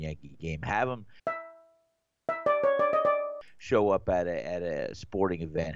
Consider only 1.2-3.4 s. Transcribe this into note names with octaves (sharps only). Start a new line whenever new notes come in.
E5
E5
D5
C#5
D5
D#5
D5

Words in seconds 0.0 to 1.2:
Yankee game. Have him